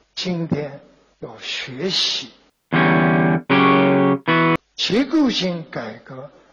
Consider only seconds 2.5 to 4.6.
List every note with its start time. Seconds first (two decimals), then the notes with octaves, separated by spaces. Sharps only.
2.73 E2 D3 G3 C#4
3.50 C#3 F#3 C#4 G4
4.28 E3 B3 F#4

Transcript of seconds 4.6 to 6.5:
结构性改革。